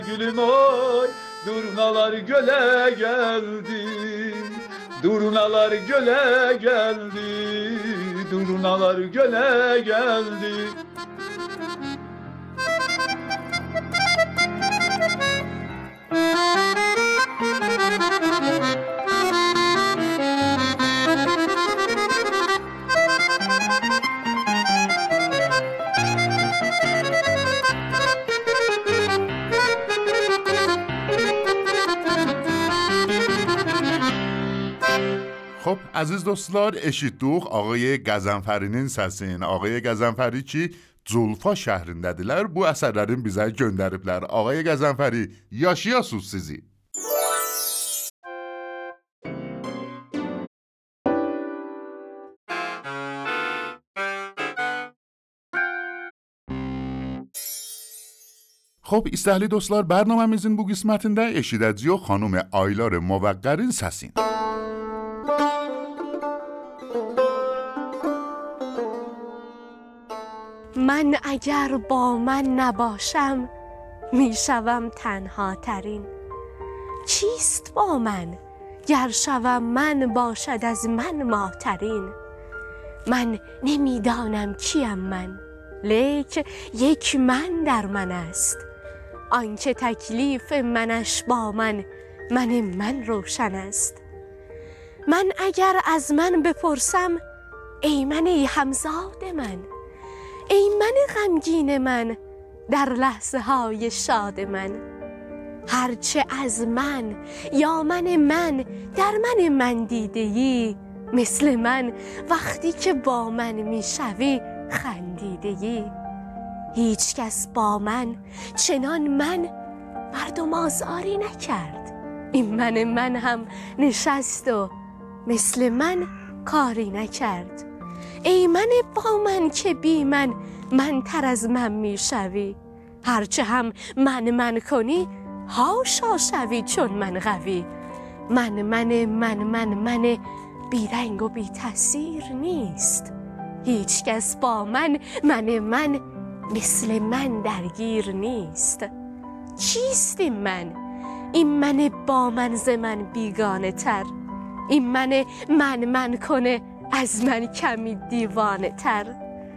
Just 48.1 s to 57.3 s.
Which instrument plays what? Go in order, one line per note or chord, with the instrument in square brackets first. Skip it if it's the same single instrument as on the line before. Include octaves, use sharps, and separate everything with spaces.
[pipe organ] F4 C5 G5
[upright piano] C#2 E3 C#7 [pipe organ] G3 A#3 C4
[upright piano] B2 C#4 [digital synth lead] C6
[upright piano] F2 G#2 B3 [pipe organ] F#3 A3 C4 [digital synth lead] D4
[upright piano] C#4 D4 E4 G4 B4
[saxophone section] F3 G#3 A#3 C4 E4 F4
C#3
D2 D#3 B3 F4 A4 F#5
G3
D3 G3 C4 C#4 E4 G#4
D3 B3 F#5
[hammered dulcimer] F4 F#5 G5
[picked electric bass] C2 C3